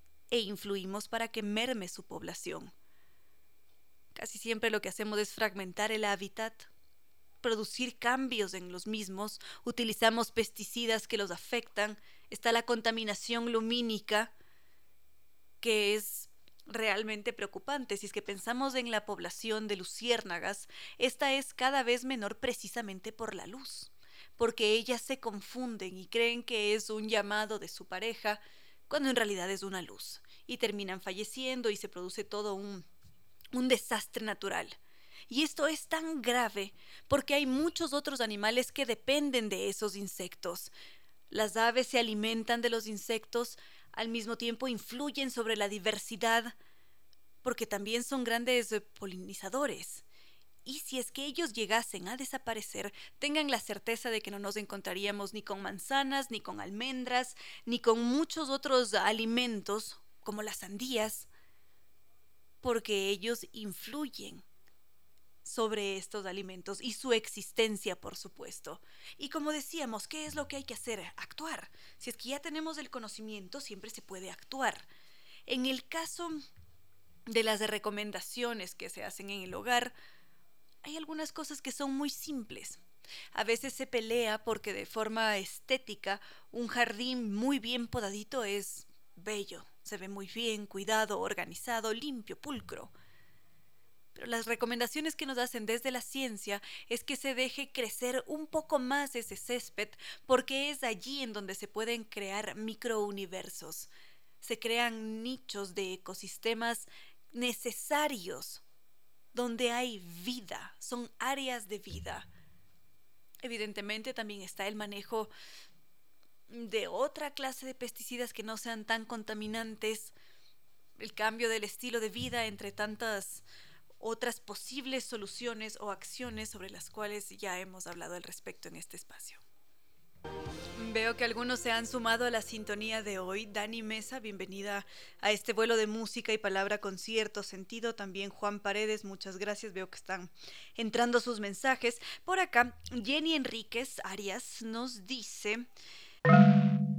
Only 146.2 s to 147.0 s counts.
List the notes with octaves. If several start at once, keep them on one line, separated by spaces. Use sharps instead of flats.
D3 G3 G#3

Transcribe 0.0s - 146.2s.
e influimos para que merme su población. Casi siempre lo que hacemos es fragmentar el hábitat producir cambios en los mismos, utilizamos pesticidas que los afectan, está la contaminación lumínica, que es realmente preocupante. Si es que pensamos en la población de luciérnagas, esta es cada vez menor precisamente por la luz. porque ellas se confunden y creen que es un llamado de su pareja, cuando en realidad es una luz, y terminan falleciendo y se produce todo un, un desastre natural. Y esto es tan grave porque hay muchos otros animales que dependen de esos insectos. Las aves se alimentan de los insectos, al mismo tiempo influyen sobre la diversidad, porque también son grandes eh, polinizadores. Y si es que ellos llegasen a desaparecer, tengan la certeza de que no nos encontraríamos ni con manzanas, ni con almendras, ni con muchos otros alimentos, como las sandías, porque ellos influyen sobre estos alimentos y su existencia, por supuesto. Y como decíamos, ¿qué es lo que hay que hacer? Actuar. Si es que ya tenemos el conocimiento, siempre se puede actuar. En el caso de las recomendaciones que se hacen en el hogar, hay algunas cosas que son muy simples. A veces se pelea porque de forma estética un jardín muy bien podadito es bello, se ve muy bien, cuidado, organizado, limpio, pulcro. Pero las recomendaciones que nos hacen desde la ciencia es que se deje crecer un poco más ese césped porque es allí en donde se pueden crear microuniversos. Se crean nichos de ecosistemas necesarios donde hay vida, son áreas de vida. Evidentemente también está el manejo de otra clase de pesticidas que no sean tan contaminantes, el cambio del estilo de vida entre tantas otras posibles soluciones o acciones sobre las cuales ya hemos hablado al respecto en este espacio. Veo que algunos se han sumado a la sintonía de hoy. Dani Mesa, bienvenida a este vuelo de música y palabra con cierto sentido. También Juan Paredes, muchas gracias. Veo que están entrando sus mensajes. Por acá, Jenny Enríquez Arias nos dice